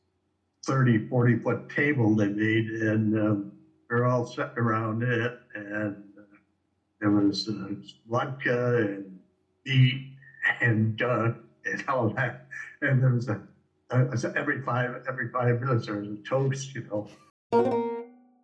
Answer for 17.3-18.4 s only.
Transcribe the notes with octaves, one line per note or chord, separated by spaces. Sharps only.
A#3
F#4
C4
A#3